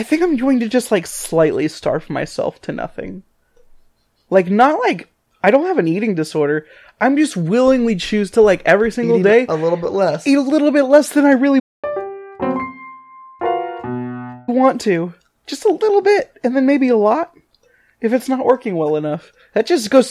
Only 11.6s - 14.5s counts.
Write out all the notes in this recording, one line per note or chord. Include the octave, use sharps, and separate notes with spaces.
D5
G4
F#3 B3 C4
C6 C7
F4 F#4 A#4 B4 F5
B2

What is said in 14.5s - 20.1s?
want to. Just a little bit, and then maybe a lot. If it's not working well enough. That just goes